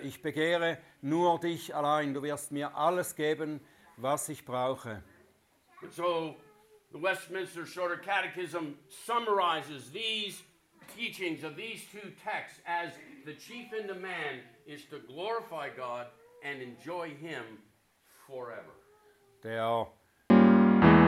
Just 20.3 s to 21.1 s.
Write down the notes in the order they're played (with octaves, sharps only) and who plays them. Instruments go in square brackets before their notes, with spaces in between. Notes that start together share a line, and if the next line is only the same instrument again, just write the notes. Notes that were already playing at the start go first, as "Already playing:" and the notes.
Already playing: [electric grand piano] G#2 G3 C#4 F4 [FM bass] A#3
[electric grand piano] E2 E3 G#3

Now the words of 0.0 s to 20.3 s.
Ich begehre nur dich allein. Du wirst mir alles geben, was ich brauche. So, the Westminster Shorter Catechism summarizes these teachings of these two texts as the chief end of man is to glorify God and enjoy Him. Der